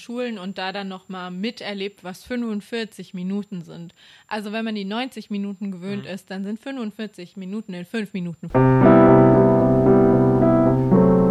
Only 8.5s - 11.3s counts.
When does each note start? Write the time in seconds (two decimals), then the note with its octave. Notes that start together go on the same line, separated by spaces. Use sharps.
8.55 C3
8.81 G3 B3 E4
9.08 C3
9.33 G3 B3 E4
9.60 C3
9.86 G3 B3 E4
10.12 C3
10.39 G3 B3 E4
10.65 C3
10.91 F#3 A3 C4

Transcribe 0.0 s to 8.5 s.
Schulen und da dann nochmal miterlebt, was 45 Minuten sind. Also wenn man die 90 Minuten gewöhnt ist, dann sind 45 Minuten in 5 Minuten